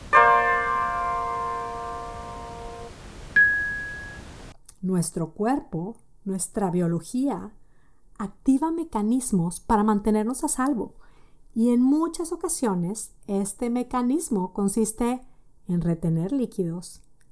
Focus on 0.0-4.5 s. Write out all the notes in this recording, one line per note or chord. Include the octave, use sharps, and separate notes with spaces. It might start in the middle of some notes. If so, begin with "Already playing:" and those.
A#3 C5 D5
G#6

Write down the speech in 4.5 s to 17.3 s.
nuestro cuerpo, nuestra biología, activa mecanismos para mantenernos a salvo. Y en muchas ocasiones este mecanismo consiste en retener líquidos,